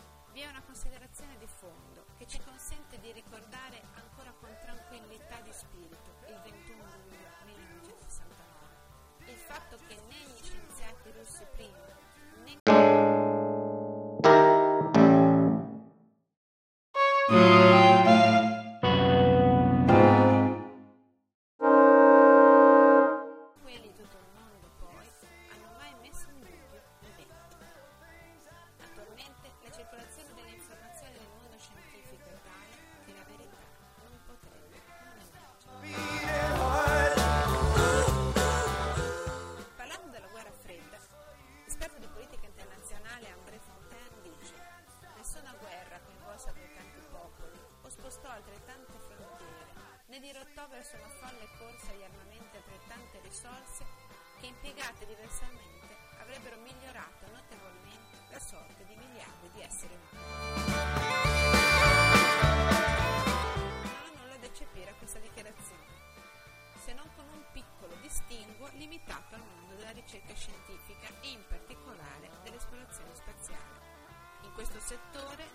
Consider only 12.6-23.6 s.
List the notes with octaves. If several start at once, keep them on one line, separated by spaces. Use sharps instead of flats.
A2 G#3 D4
D#3 E4 G4 A#4
A1 A2 G3
C#5
A2 F#3 F4 D#6
G5
A2 F5
C2 F#2 B3 F#4
G#2 C4 F4
C#4 D#4 A#4 C5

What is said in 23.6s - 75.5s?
quelli di tutto il mondo poi hanno mai messo in dubbio l'evento. Attualmente la circolazione delle informazioni nel mondo scientifico settore,